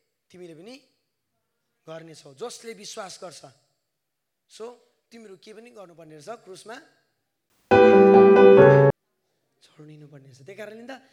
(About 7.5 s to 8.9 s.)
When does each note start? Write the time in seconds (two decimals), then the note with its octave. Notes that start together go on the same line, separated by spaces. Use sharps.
7.71 A2 G4 B4
7.93 G3
8.14 A2 G4
8.36 G3 G4 B4
8.57 C#3 A4 C#5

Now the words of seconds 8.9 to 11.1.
छोडिनु पर्ने रहेछ। त्यही कारणले त